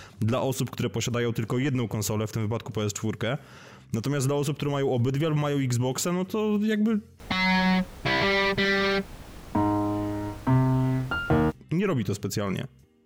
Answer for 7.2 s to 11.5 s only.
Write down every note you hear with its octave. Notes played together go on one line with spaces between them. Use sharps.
F#3 A#5
G3 E4
G3
G3
G#2
C3
F6
D#2